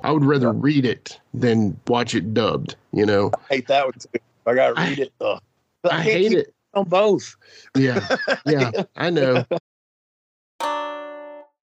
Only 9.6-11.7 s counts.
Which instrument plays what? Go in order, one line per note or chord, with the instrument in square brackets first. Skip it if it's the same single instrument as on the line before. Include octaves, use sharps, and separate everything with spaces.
[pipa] F#3 D4